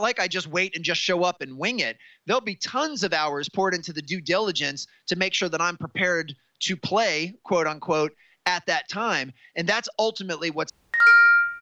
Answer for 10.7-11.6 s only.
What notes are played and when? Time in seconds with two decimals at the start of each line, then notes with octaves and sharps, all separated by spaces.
10.94 A#6
11.00 F6
11.07 D7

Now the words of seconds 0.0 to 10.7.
like I just wait and just show up and wing it. There'll be tons of hours poured into the due diligence to make sure that I'm prepared to play, quote unquote, at that time. And that's ultimately what